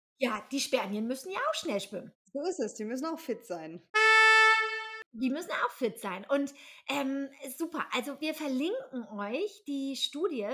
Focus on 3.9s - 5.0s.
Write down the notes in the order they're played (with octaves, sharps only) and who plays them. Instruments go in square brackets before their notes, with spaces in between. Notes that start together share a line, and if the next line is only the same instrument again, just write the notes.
[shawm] A4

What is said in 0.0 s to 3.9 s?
Ja, die Spermien müssen ja auch schnell schwimmen. So ist es, die müssen auch fit sein.